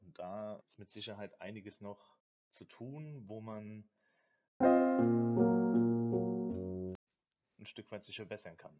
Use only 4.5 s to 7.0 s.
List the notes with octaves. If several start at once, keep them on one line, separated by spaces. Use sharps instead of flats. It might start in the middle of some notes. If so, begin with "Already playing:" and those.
C4 F4 C5 D#5
A#2
F#3 A#3
A#2
F#3 A#3
F#2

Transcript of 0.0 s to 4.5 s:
Und da ist mit Sicherheit einiges noch zu tun, wo man